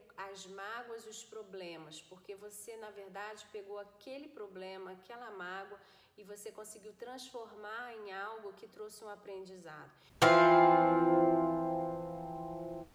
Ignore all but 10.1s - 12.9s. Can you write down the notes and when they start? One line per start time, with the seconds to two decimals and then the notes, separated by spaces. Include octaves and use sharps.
10.22 E3 F3 C4 F4